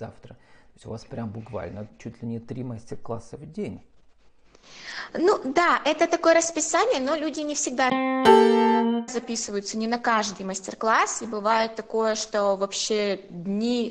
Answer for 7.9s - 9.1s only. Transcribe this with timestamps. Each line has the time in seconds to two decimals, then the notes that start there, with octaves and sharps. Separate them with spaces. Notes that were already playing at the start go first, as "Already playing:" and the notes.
7.91 C4
8.25 A#3 G4 A4